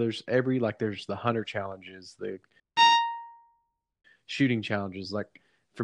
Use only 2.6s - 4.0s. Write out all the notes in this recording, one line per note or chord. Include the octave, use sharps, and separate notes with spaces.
A#5